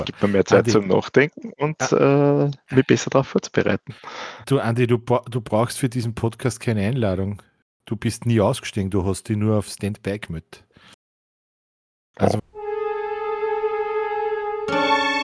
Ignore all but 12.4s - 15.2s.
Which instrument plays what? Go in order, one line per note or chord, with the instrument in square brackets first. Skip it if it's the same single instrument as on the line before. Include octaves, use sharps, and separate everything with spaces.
[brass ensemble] G#4 [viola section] A4
[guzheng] C#4 D4 [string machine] A5 C#6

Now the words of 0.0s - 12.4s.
Es gibt mir mehr Zeit Andi, zum Nachdenken und äh, mich besser darauf vorzubereiten. Du, Andi, du, du brauchst für diesen Podcast keine Einladung. Du bist nie ausgestiegen, du hast dich nur auf Standby gemeldet. Also, oh.